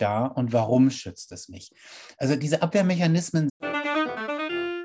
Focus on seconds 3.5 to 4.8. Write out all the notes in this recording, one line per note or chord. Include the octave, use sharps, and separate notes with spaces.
F2 C3 E3 D4
D4
D4
D#4
F2 C3 E3 B3
A3
D4
D#4
E2 C3 E3 F4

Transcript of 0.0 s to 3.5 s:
da und warum schützt es mich. Also diese Abwehrmechanismen